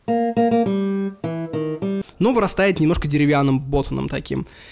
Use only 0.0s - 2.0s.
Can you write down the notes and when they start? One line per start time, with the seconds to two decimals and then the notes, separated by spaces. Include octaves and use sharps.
0.08 A#3
0.37 A#3
0.51 A#3
0.66 G3
1.24 E3
1.53 D#3
1.82 G3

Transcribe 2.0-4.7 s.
но вырастает немножко деревянным ботаном таким.